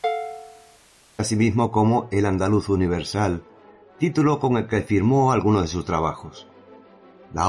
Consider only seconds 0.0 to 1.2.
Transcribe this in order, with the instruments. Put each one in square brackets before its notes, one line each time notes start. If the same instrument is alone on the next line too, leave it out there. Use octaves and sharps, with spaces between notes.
[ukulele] A4 F5 F#5